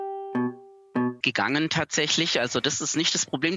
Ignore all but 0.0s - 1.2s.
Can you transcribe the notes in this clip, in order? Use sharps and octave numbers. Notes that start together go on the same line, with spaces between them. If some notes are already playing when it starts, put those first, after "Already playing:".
Already playing: G4
B2
B2